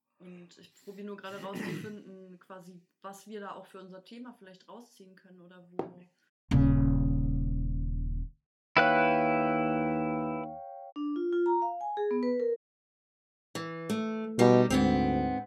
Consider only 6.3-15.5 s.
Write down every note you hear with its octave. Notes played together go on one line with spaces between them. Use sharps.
D#1 C#3
D#2 E4 B4 C#5 F5 G5 F#6
D4
F4
F4
A#5
F5
G#5
G#4
B3
B4
A#4
E3
A3
B2 G3 D#4 G4
D2 G#2 B3 C4